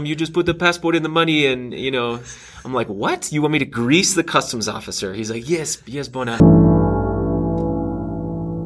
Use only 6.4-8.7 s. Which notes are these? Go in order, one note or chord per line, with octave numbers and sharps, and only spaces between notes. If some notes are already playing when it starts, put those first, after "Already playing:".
Already playing: A1 G2 E3 A3 C#4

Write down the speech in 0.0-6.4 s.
You just put the passport in the money, and you know." I'm like, "What? You want me to grease the customs officer?" He's like, "Yes, yes, Bwana.